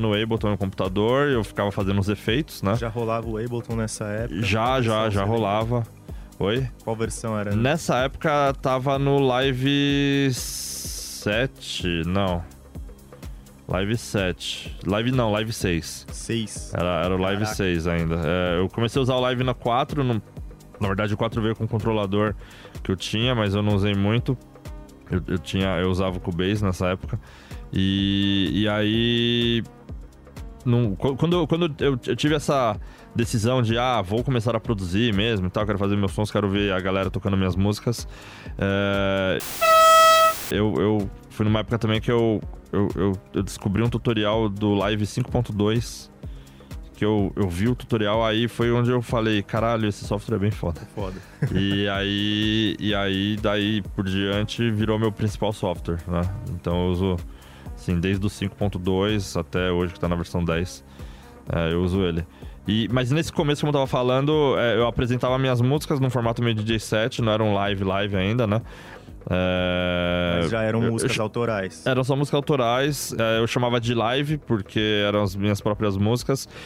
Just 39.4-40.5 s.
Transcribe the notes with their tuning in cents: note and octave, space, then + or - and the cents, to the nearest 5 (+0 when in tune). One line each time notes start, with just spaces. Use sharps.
E5 -30